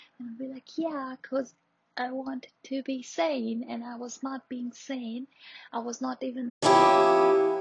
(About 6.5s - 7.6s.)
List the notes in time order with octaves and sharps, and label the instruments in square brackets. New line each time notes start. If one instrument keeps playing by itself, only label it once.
[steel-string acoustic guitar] F3 A#3 B3 C#4 E4 G4